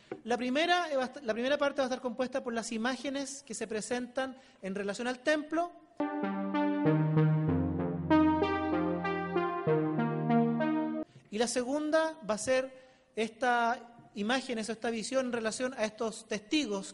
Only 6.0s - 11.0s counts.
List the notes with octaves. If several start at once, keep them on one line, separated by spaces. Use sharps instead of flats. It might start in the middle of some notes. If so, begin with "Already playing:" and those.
Already playing: D4 G4
G3
D4
D#3
D#3
F2
F2
D#4
G4
F3
G4
F4
D#3
A#3
A#3
D#4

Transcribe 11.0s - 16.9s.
y la segunda va a ser esta imagen, esta visión en relación a estos testigos